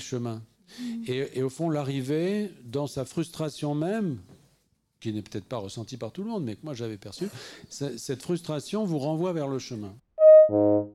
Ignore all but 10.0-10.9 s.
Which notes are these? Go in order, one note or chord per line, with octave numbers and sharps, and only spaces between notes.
D#5
G#2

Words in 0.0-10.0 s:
le chemin. Mm. Et, au fond, l'arrivée, dans sa frustration même, qui n'est peut-être pas ressentie par tout le monde, mais que moi j'avais perçu, cette frustration vous renvoie vers le chemin.